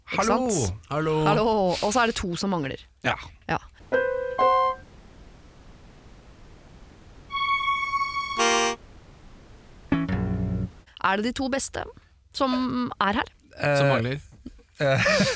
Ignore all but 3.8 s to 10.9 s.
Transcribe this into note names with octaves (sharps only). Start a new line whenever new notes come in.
B4 C5 G6
C5 F#5 C6
C#6
A#3 F4 G4
E3 C#4
A#1 F#2